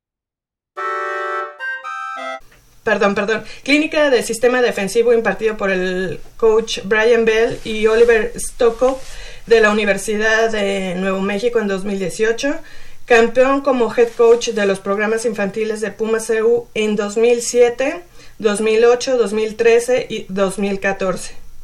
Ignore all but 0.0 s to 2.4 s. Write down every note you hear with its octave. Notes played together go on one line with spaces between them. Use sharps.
F#4 G4 A4 D5
C5 A#5
G5 D#6 E6
C4 E5 F5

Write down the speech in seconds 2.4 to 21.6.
perdón, perdón, clínica de sistema defensivo impartido por el coach Brian Bell y Oliver Stockow de la Universidad de Nuevo México en 2018, campeón como head coach de los programas infantiles de Pumas CU en 2007, 2008, 2013 y 2014.